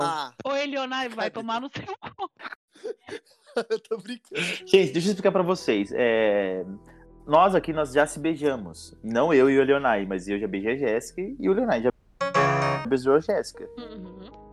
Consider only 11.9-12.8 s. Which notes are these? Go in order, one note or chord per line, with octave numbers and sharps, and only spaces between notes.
C#4
C#2 C#3 E3 C#4
D#4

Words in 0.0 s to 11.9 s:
Ah, Ou Elionai vai Ai, tomar no seu cu. eu tô brincando. Gente, deixa eu explicar pra vocês. É, Nós aqui, nós já se beijamos. Não eu e o Leonai, mas eu já beijei a Jéssica e o Leonai já